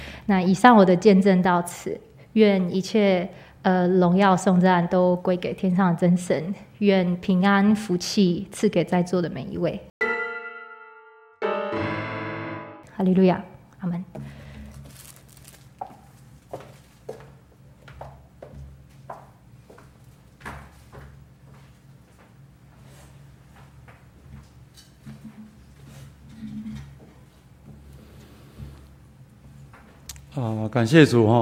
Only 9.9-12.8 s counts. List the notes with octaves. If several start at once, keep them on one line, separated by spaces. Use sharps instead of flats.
A#3 A4 F6 B6
G3 G#3 A4
G#1 A2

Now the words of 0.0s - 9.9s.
那以上我的见证到此，愿一切呃荣耀颂赞都归给天上的真神，愿平安福气赐给在座的每一位。